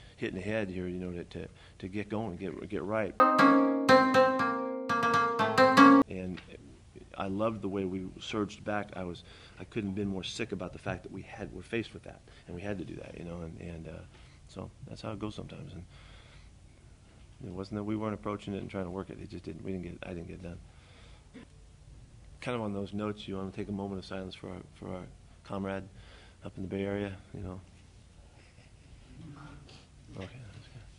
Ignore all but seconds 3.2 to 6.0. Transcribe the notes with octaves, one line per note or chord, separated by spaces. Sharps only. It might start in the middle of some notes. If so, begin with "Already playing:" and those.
Already playing: C4 D#4
A#3 C#4
C4
C4
A#3
A#3
A#3
A#3
A2 A3
C4
A#3 C#4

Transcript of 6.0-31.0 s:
and. I loved the way we surged back. I was, I couldn't have been more sick about the fact that we had, we're faced with that, and we had to do that, you know, and, and uh, so that's how it goes sometimes. And it wasn't that we weren't approaching it and trying to work it. It just didn't. We didn't get. I didn't get it done. Kind of on those notes, you want to take a moment of silence for our for our comrade up in the Bay Area. You know. Okay.